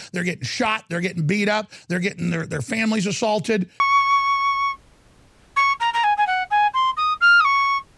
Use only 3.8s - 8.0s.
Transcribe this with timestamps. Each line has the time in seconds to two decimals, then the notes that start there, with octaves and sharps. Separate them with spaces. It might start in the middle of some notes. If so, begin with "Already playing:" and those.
Already playing: C#6
5.56 C#6
5.80 A#5
5.93 A#5
6.03 G#5
6.17 G#5
6.27 F#5
6.51 G#5
6.74 C6
6.97 D#6
7.21 F6
7.40 D#6
7.44 C#6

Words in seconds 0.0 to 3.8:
They're getting shot. They're getting beat up. They're getting their, their families assaulted.